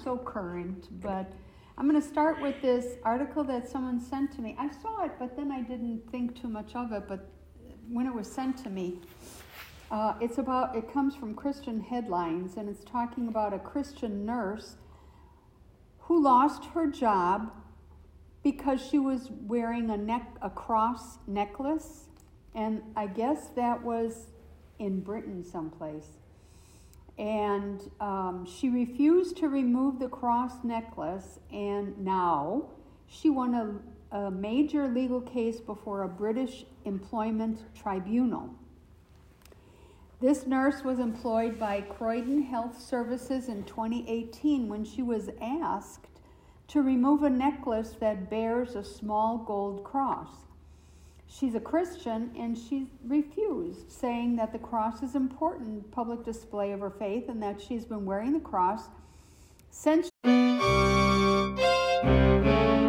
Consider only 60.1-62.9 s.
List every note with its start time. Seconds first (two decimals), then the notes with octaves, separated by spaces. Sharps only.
60.24 B3 D5
60.61 C2 G3 C#6 D6
61.58 C5 F5
62.03 C2 C3 G3
62.45 C#3 A3 C#4